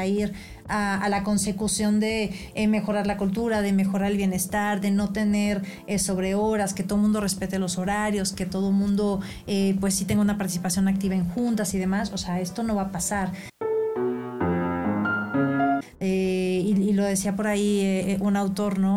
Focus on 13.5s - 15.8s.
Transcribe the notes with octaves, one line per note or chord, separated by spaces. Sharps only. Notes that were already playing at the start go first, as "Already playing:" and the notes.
A4
B2
F2
G#2
F6
C#3
F5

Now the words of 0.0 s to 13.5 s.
ir a, la consecución de eh, mejorar la cultura, de mejorar el bienestar, de no tener eh, sobre horas, que todo el mundo respete los horarios, que todo el mundo pues sí tenga una participación activa en juntas y demás, o sea, esto no va a pasar.